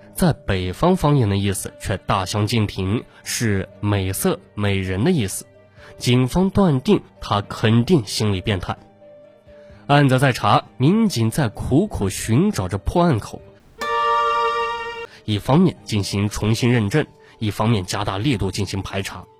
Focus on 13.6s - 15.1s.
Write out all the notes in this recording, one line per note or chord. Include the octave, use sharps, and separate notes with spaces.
A#4 D5 A#5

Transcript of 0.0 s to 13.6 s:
在北方方言的意思却大相径庭，是美色美人的意思。警方断定他肯定心理变态。案子在查，民警在苦苦寻找着破案口，